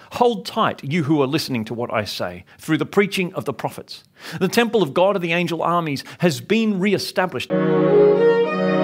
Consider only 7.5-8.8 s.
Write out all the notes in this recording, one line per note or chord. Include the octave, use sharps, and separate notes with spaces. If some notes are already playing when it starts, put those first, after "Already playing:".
Already playing: D#3 F#3 C#4
G#4
A#4
D#3 F#3 C#4 D#5